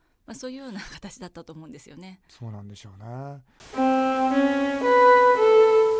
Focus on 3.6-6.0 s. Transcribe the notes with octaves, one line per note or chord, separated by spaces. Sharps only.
C4
C#4
B4
A4